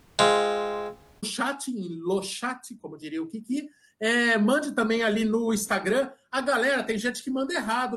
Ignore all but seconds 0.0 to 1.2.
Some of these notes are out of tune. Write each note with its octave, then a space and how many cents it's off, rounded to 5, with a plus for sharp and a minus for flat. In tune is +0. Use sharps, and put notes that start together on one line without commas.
G#3 +0 C4 +0 F4 -10